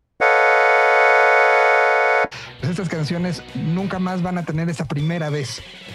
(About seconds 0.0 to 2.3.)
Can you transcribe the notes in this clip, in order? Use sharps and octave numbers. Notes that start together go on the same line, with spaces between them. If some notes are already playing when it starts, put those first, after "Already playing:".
A4 B4 C#5 D#5 F5 F#5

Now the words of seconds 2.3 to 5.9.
pues, estas canciones nunca más van a tener esa primera vez